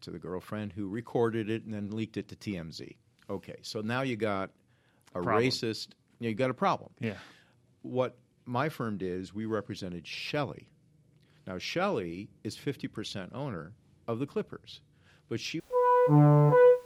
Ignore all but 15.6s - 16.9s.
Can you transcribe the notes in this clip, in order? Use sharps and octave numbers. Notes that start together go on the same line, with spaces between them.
B4
D3
B4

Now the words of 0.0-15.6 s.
to the girlfriend, who recorded it and then leaked it to TMZ. Okay, so now you got a problem. racist, you, know, you got a problem. Yeah. What my firm did is we represented Shelley. Now, Shelley is 50% owner of the Clippers, but she